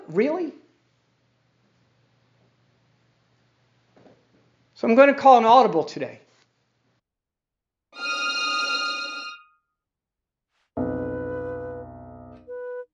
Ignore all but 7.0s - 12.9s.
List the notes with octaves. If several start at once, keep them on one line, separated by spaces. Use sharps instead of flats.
D#6 F6
B1 F2 B4
B4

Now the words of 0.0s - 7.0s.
Really? So I'm going to call an audible today